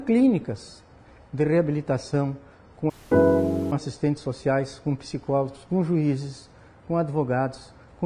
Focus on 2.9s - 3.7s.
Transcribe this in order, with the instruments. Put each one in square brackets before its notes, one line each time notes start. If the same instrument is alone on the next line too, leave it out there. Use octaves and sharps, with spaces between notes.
[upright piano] F#2 E3 G#3 B4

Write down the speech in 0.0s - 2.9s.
clínicas de reabilitação com